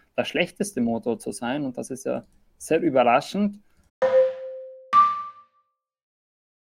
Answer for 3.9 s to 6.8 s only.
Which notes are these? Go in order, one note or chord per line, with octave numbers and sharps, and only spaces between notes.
C5
D6